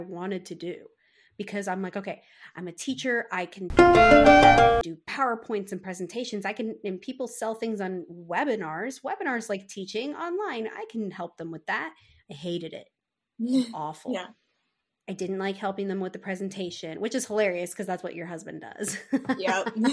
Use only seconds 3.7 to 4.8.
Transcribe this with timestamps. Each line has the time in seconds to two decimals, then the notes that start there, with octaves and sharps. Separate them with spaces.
3.79 F4
3.95 A3 F5
4.11 D4
4.26 D4 G5
4.42 A#2
4.58 A#3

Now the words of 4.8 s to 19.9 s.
do PowerPoints and presentations. I can, and people sell things on webinars. Webinars like teaching online. I can help them with that. I hated it. Awful. Yeah. I didn't like helping them with the presentation, which is hilarious because that's what your husband does. yep,